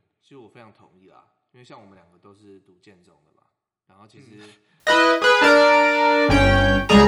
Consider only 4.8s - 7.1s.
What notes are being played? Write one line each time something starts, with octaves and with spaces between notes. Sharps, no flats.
E4 B4 D#5
G#4 B4
D4 A#4 D5
G1 C#4 G5
C#2 G3 G#4 A#5